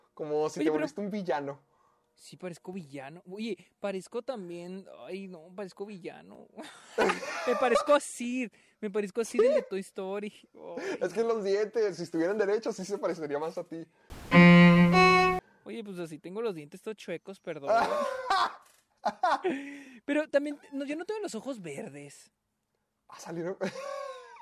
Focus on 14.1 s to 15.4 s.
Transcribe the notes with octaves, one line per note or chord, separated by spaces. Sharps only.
F3
F#4